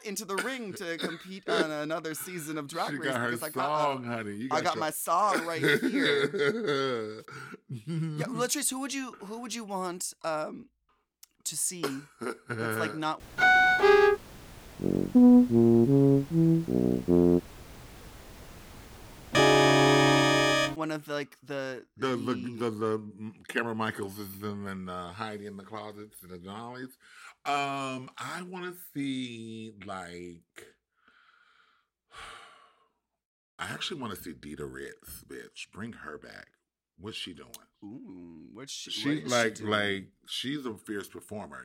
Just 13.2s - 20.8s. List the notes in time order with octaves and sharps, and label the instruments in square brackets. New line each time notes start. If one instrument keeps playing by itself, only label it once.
[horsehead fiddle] F#5
G4 G#4
[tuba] F#1
B3
A#2
C#3
E3
B1
F2
[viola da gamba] C#3 D#4 [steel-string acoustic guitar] E4 F#4 G#4 [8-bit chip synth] D5 D#5 G#6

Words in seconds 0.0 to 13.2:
into the ring to compete on another season of Drag Race got her because I song, got, honey. You I got your- my song right here. yeah, Latrice, who would you who would you want um, to see? it's like not